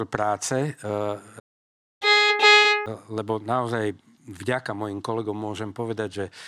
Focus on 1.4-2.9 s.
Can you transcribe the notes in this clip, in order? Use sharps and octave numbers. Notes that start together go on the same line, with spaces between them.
G#4
G#4